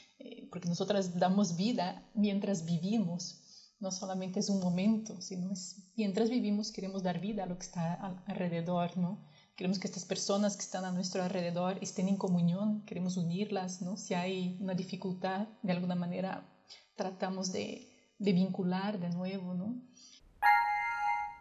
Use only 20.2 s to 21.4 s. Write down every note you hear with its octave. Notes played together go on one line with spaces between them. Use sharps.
G#5 A#5 F6 C7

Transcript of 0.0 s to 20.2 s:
Eh, porque nosotras damos vida mientras vivimos, no solamente es un momento, sino es mientras vivimos queremos dar vida a lo que está alrededor, ¿no? Queremos que estas personas que están a nuestro alrededor estén en comunión, queremos unirlas, ¿no? Si hay una dificultad, de alguna manera tratamos de, de vincular de nuevo, ¿no?